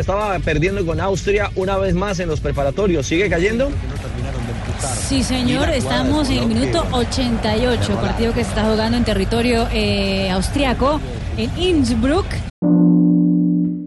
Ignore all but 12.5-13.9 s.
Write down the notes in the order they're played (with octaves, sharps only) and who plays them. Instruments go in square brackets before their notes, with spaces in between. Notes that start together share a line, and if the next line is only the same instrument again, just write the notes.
[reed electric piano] F3 B3 D4